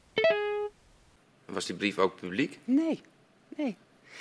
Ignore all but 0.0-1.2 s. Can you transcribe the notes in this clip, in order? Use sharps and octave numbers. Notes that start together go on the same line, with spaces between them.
A4
E5
G#4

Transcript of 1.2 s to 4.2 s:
Was die brief ook publiek? Nee, nee.